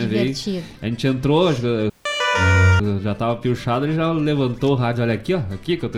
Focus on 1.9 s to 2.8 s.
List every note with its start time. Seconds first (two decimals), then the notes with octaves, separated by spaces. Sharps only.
2.05 D5
2.20 B4
2.35 F#2 A#4